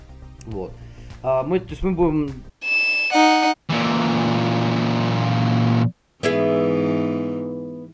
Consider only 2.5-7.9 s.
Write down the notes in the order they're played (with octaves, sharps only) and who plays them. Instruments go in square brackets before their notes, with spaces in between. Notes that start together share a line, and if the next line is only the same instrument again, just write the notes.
[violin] E7
D#4 F#5
[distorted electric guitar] A#2 E3
[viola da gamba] G#2 E3 [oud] B3 E4 G#4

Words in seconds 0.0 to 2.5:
Вот. А, мы, то есть мы будем,